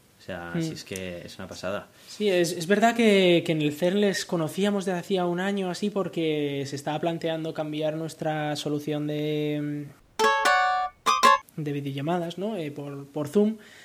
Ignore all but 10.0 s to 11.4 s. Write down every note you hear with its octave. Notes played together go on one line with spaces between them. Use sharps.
A4 C#5
C#5 D5 F#5
C5 D6 D#6
C5 C#5 A5